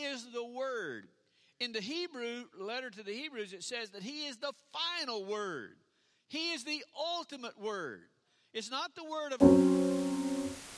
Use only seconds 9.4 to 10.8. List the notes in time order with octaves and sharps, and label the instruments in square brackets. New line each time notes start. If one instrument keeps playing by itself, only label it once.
[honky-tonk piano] F#3 C4 C#4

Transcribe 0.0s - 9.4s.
is the Word. In the Hebrew letter to the Hebrews, it says that He is the final Word, He is the ultimate Word. It's not the word of